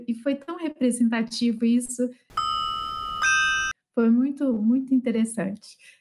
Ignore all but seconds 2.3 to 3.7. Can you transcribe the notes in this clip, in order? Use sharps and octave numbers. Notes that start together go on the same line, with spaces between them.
D#6 E6
D#6 G6 D#7 E7